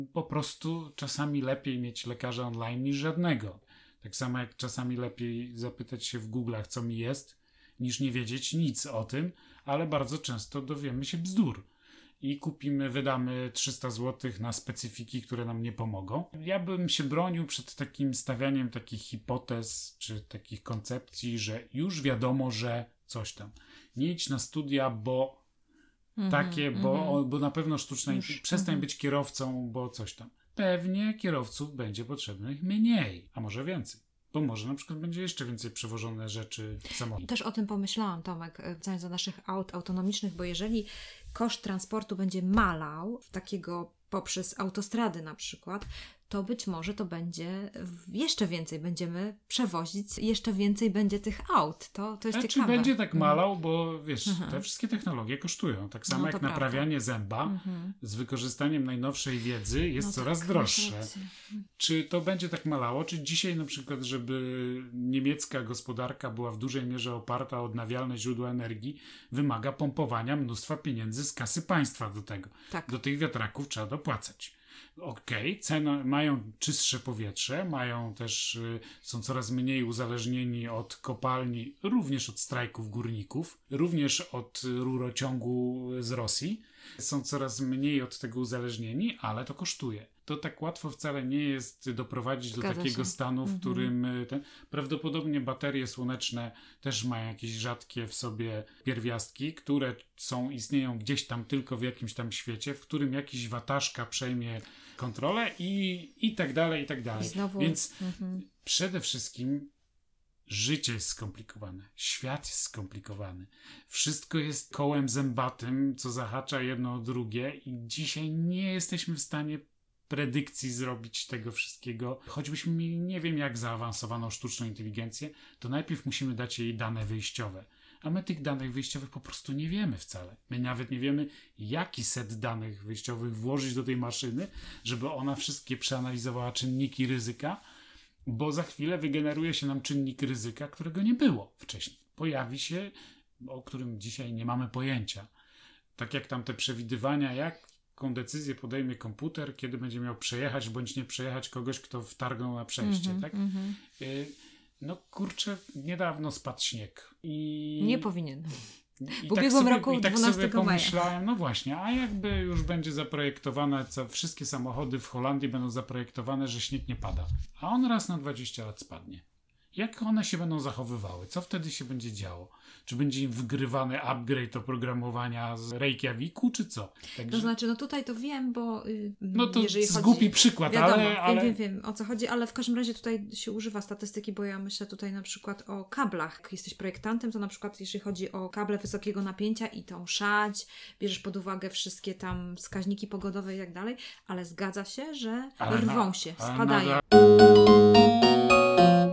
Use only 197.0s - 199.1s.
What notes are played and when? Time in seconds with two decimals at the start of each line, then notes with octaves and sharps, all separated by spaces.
197.12 G#2 F#5
197.39 G#2 F#5
197.56 B5
197.67 G#2 C6
197.95 A#3 A#5
198.22 B2 A#5
198.50 C#4 D#6
198.78 F3